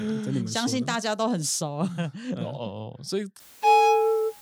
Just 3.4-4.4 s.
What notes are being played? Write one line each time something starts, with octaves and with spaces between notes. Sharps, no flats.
A4 G#5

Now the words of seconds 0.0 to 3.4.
相信大家都很熟哦哦，所以